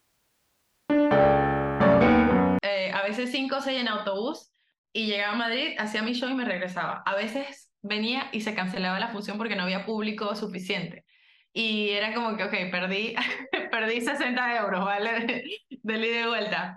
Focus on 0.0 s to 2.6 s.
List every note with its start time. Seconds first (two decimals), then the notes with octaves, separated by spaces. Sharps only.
0.90 D4
1.11 C#2 A4 D5 G5
1.80 C2 F#2 A3 C#5 D5
2.01 D#2 B3 C#7
2.27 F#2 B3